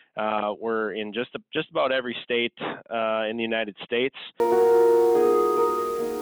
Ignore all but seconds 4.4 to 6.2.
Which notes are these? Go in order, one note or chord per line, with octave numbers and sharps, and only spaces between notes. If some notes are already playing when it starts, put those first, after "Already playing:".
Already playing: A#3 D#4 F4 A#4
F#4
G#3 B3 D#4 G#4
A#4
A#3 D#4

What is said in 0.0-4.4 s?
Uh, we're in just just about every state uh, in the United States,